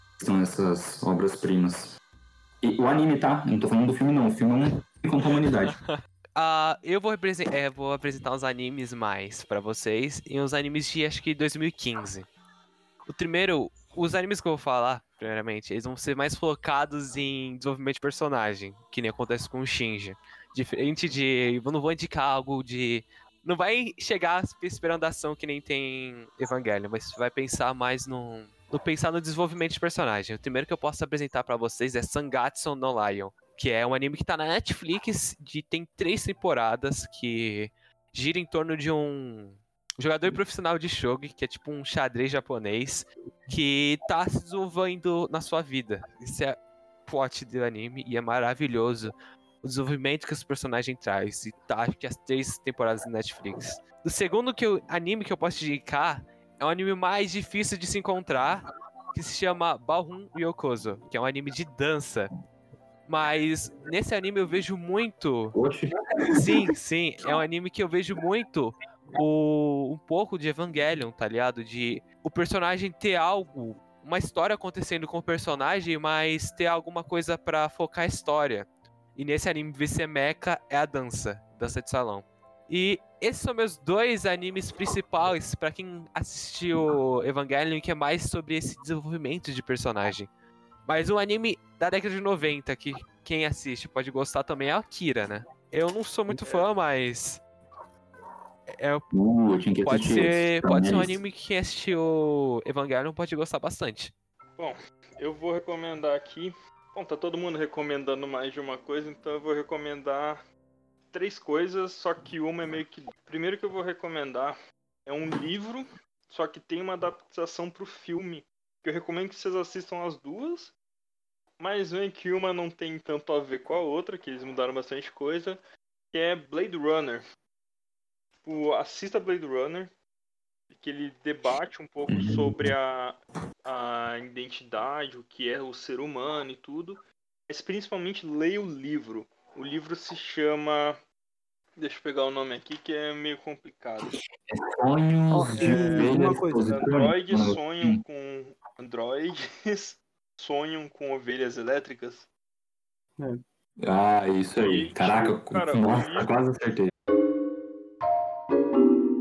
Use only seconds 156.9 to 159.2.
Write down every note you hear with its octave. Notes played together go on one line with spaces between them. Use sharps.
D4 D#4 G#4 B4 C5
D#5 F5 A#5 C6
C#4 D4 F4 G#4 A#4 C#5
B3 C4 D4 E4 F4 G4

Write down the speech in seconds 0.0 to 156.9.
são essas obras-primas. E o anime, tá? Não tô falando do filme, não. O filme um contra a humanidade. Ah, eu vou, é, vou apresentar uns animes mais pra vocês, e uns animes de acho que 2015. O primeiro, os animes que eu vou falar, primeiramente, eles vão ser mais focados em desenvolvimento de personagem, que nem acontece com o Shinji. Diferente de. Eu não vou indicar algo de. Não vai chegar esperando ação que nem tem Evangelion, mas vai pensar mais no. No pensar no desenvolvimento de personagem. O primeiro que eu posso apresentar pra vocês é Sangatsu no Lion que é um anime que tá na Netflix, de, tem três temporadas, que gira em torno de um jogador profissional de shogi, que é tipo um xadrez japonês, que tá se desenvolvendo na sua vida. Isso é plot do anime e é maravilhoso. O desenvolvimento que os personagens traz e tá, acho que as três temporadas da Netflix. O segundo que eu, anime que eu posso indicar é um anime mais difícil de se encontrar, que se chama Balhun Yokozo, que é um anime de dança. Mas nesse anime eu vejo muito Oxe, Sim, sim. É um anime que eu vejo muito o, um pouco de Evangelion, tá ligado? De o personagem ter algo, uma história acontecendo com o personagem, mas ter alguma coisa pra focar a história. E nesse anime VC Mecha é a dança, dança de salão. E esses são meus dois animes principais pra quem assistiu Evangelion, que é mais sobre esse desenvolvimento de personagem. Mas um anime da década de 90 que quem assiste pode gostar também é Akira, né? Eu não sou muito fã, mas. É, uh, eu tinha que pode ser, pode ser um também. anime que quem assistiu Evangelion pode gostar bastante. Eu vou recomendar aqui. Bom, tá todo mundo recomendando mais de uma coisa, então eu vou recomendar três coisas, só que uma é meio que. Primeiro que eu vou recomendar é um livro, só que tem uma adaptação pro filme. Que eu recomendo que vocês assistam as duas. Mas meio que uma não tem tanto a ver com a outra, que eles mudaram bastante coisa. Que é Blade Runner. Tipo, assista Blade Runner. Que ele debate um pouco sobre a, a identidade, o que é o ser humano e tudo. Mas principalmente leia o livro. O livro se chama. Deixa eu pegar o nome aqui que é meio complicado. Sonhos Ó, de uma coisa, posições. androides sonham com. Androides sonham com ovelhas elétricas. Ah, isso aí. Caraca, cara, nossa, quase acertei.